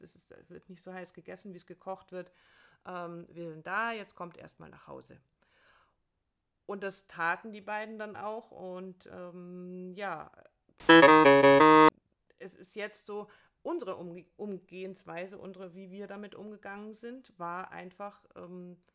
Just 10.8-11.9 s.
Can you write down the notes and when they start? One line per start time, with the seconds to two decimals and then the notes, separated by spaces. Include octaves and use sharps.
10.89 E3
11.02 C#3
11.07 D#3
11.25 C#3
11.42 C#3
11.60 D#3